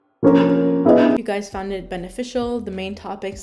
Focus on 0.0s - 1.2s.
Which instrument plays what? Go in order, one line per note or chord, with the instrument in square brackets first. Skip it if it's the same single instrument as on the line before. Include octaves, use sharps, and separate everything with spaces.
[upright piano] F3 A#3 C#4 F4 A#4
B3 E4 G#4 B4 D#5